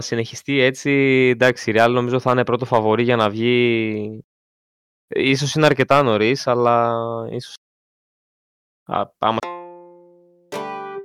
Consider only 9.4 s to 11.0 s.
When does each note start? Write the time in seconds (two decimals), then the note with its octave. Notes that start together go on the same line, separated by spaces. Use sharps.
9.43 F3
10.52 D3 G3 A3 G4 A#4 B4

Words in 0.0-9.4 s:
συνεχιστεί έτσι. Εντάξει, η Real νομίζω θα είναι πρώτο φαβορή για να βγει. Ίσως είναι αρκετά νωρίς, αλλά ίσως. Α, άμα